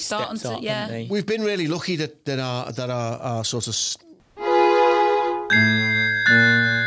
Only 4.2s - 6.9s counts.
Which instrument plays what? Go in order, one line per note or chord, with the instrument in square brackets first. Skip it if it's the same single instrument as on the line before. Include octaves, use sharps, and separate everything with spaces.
[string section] F4 G#4 B4
[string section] A2 [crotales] G6 G#6 C7
[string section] A#2 [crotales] F#6 A6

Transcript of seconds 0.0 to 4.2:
starting to up, yeah. We've been really lucky that that our that our, our sort of s-